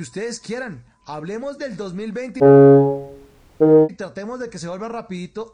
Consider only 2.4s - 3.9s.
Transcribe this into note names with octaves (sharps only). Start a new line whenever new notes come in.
C#3
D#3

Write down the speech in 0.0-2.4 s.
ustedes quieran? Hablemos del 2020